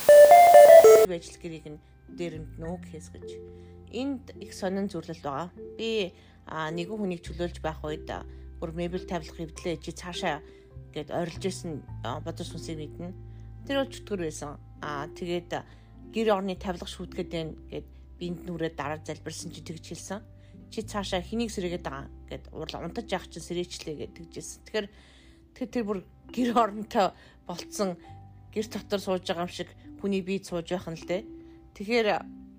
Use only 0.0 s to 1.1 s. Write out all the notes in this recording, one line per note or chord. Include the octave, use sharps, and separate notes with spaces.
D5
F5
D5
E5
A4